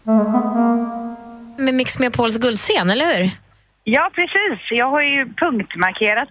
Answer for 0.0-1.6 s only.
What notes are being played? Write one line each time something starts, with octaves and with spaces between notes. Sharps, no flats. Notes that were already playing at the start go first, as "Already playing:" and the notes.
A3
G#3
B3
A#3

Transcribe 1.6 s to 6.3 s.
med Mix Megapols guldscen, eller hur? Ja, precis. Jag har ju punktmarkerat